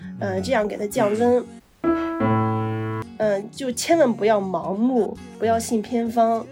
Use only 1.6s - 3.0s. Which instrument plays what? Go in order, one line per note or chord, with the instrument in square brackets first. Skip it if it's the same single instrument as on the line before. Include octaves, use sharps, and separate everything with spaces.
[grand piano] E4
A2